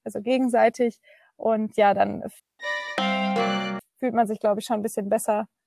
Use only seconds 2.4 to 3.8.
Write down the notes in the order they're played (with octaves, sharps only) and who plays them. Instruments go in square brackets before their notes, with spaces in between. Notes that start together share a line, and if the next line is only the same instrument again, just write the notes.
[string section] D5 B5 A#6
[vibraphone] G3 [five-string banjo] C4 [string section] E5 F5 G5
[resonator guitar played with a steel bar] C3 F#3 A#3 [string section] D5 F#6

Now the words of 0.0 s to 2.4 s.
also gegenseitig. Und ja, dann